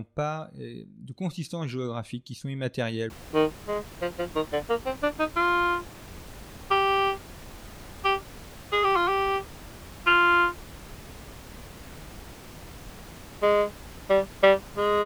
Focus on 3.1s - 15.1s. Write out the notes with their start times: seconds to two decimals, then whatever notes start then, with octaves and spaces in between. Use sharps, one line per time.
3.34 D#3
3.68 G#3
4.02 F3
4.19 F3
4.36 D#3
4.53 D3
4.69 A#3
4.86 C4
5.03 D4
5.19 D#4
5.36 F4
6.71 G4
8.05 G4
8.72 G#4
8.84 G4
8.96 F4
9.08 G4
10.07 F4
13.42 G#3
14.10 G3
14.43 G3
14.77 G#3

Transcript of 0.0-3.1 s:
pas euh, de consistance géographique, qui sont immatériels?